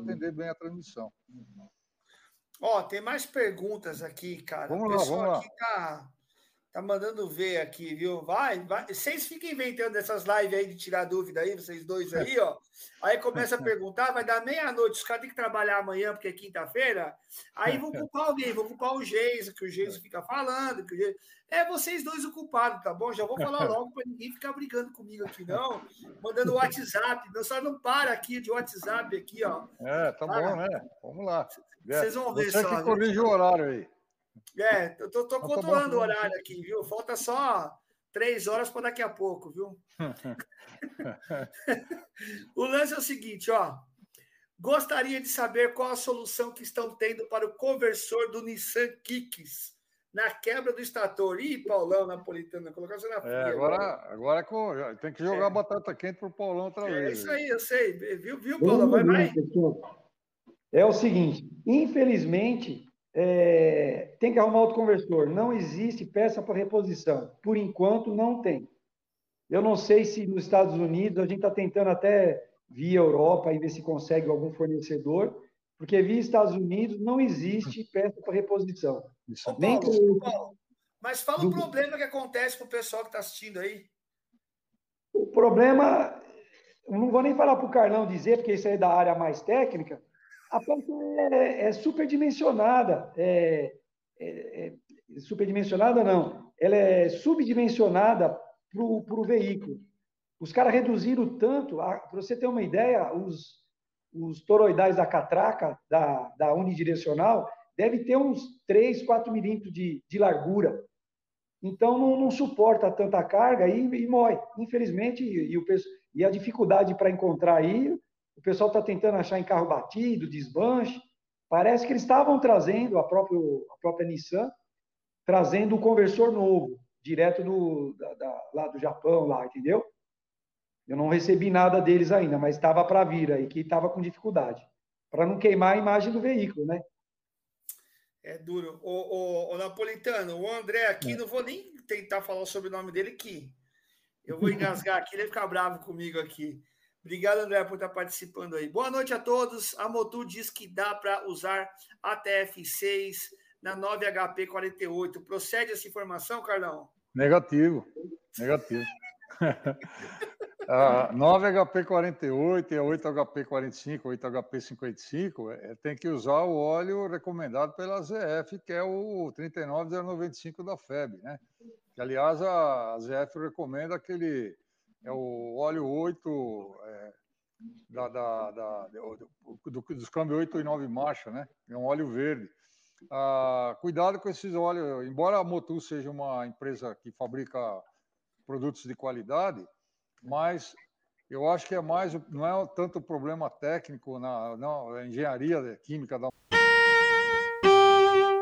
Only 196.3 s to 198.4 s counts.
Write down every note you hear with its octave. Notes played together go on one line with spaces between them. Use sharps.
A#4
G4